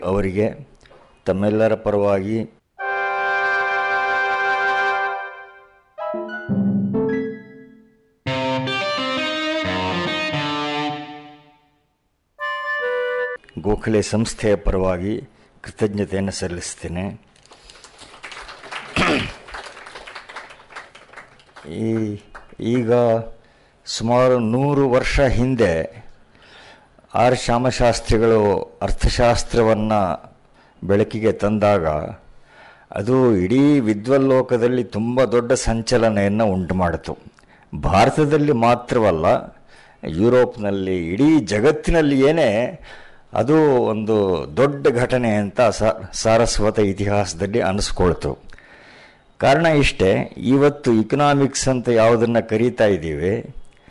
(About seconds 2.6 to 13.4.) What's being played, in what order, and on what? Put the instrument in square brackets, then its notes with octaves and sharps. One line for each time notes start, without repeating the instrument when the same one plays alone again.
[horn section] G4 B4 C5 D5 F5 G5
[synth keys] D#5 E5 G#5 B5 E6
A3 F4
F5 F#6
A2 C3 F3 G3 G#3
D3 A3 C4 A4
G#6 B6
[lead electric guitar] C3
G4
D5
C4
D#4
F#2
F3
D#4
D3
[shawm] D5 [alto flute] C6
[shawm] D5
[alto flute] B4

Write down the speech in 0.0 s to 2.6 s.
ಅವರಿಗೆ, ತಮ್ಮೆಲ್ಲರ ಪರವಾಗಿ,